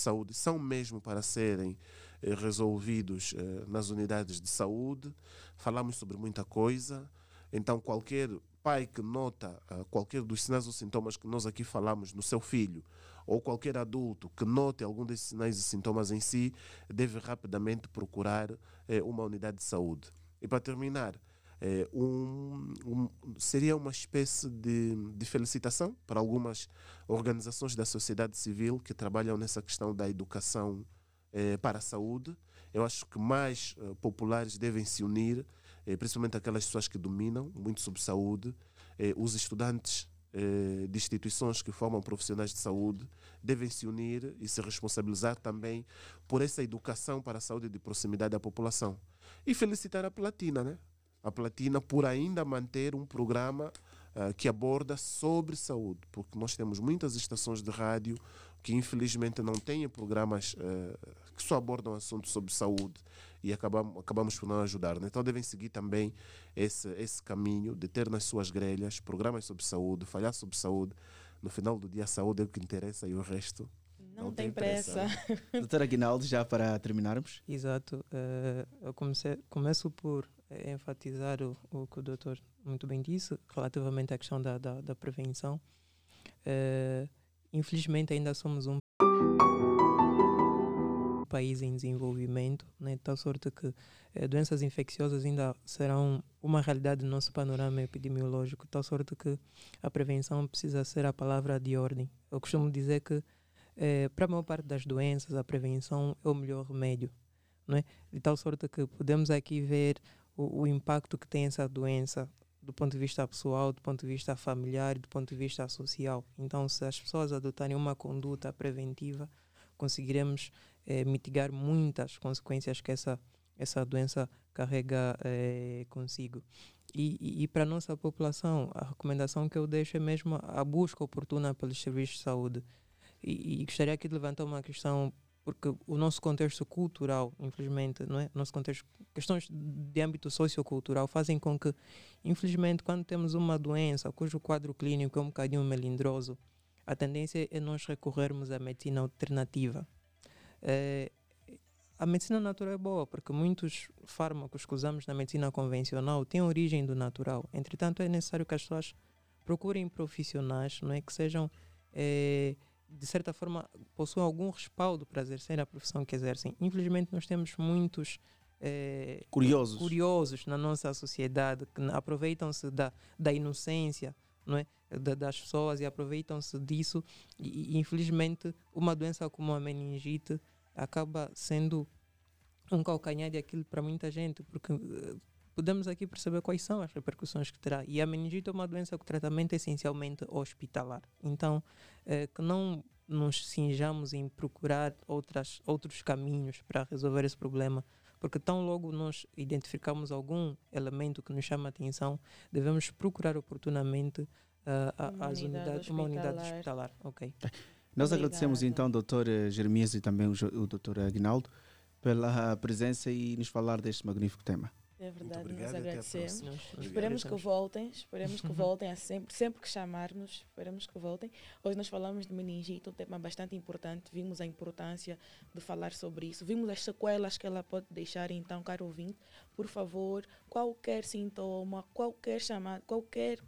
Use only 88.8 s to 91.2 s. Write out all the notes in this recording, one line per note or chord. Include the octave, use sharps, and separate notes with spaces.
G3 D6
E2
E2 C#6
B2
E2 B5
E2 A5
G3 B5
E2 B5
G3
E2
B2